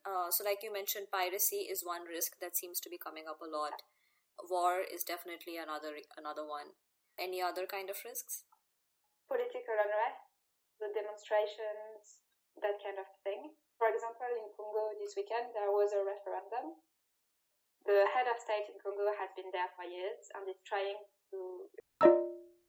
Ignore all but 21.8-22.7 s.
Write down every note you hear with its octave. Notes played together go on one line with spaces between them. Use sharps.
F4 D5 D#5 A#5 E6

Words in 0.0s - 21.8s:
Uh, so, like you mentioned, piracy is one risk that seems to be coming up a lot. War is definitely another another one. Any other kind of risks? Political unrest, the demonstrations, that kind of thing. For example, in Congo this weekend there was a referendum. The head of state in Congo has been there for years and is trying to